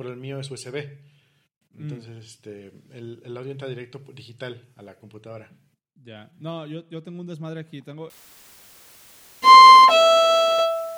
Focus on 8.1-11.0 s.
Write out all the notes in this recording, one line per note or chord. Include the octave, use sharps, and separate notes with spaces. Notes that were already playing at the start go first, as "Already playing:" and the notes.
C6
E5